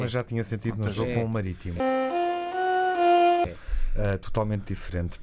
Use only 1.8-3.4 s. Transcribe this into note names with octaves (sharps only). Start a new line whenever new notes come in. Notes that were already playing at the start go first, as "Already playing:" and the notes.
Already playing: C4
F4
F#4
F4